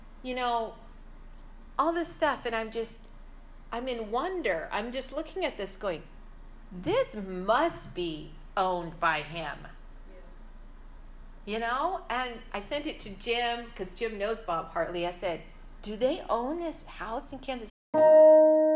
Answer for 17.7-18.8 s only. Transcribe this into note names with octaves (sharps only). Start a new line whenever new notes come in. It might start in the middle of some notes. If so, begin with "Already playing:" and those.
D#4 A#5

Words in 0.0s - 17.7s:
you know, all this stuff, and I'm just I'm in wonder. I'm just looking at this, going, this must be owned by him. You know, and I sent it to Jim because Jim knows Bob Hartley. I said, do they own this house in Kansas?